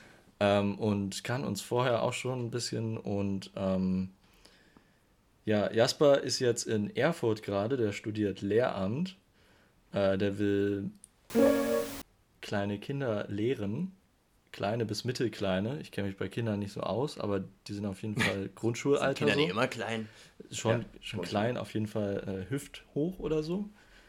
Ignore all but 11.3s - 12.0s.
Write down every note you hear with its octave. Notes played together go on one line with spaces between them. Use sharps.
A#3 C#4 C#5 D5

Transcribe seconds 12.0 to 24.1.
kleine Kinder lehren kleine bis mittelkleine. Ich kenne mich bei Kindern nicht so aus, aber die sind auf jeden Fall Grundschulalter. Kinder so. nicht immer klein. Schon, ja, schon klein, auf jeden Fall äh, hüfthoch oder so.